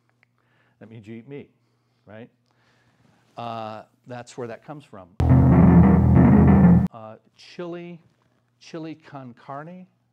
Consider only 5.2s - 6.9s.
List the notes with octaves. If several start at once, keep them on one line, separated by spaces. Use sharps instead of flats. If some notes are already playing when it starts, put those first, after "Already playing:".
Already playing: E1
C3
E2 F3
G3
F3
E1
G3
E1
C3 F3
A#3
G#3
E2
G3
E1 F3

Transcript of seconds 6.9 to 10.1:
Uh, chili, chili con carne,